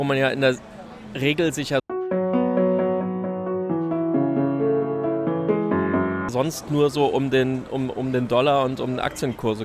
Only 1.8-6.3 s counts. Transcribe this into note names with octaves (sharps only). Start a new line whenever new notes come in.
F#4
F#3
B3
F#3
F#3
F#3
F#3
F#4
E3
E4
C#3
C#3
A3
A3
E4
E3
G#3
F#2
F#2